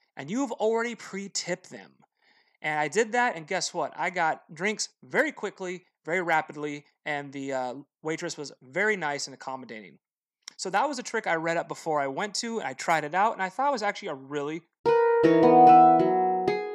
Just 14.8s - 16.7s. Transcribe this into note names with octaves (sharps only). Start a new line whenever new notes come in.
A#4 B4
E3 D#4 A#4 C#5
B3
B4 E5
F#3
G#4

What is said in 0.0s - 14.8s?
And you have already pre tipped them. And I did that, and guess what? I got drinks very quickly, very rapidly, and the uh, waitress was very nice and accommodating. So that was a trick I read up before I went to, and I tried it out, and I thought it was actually a really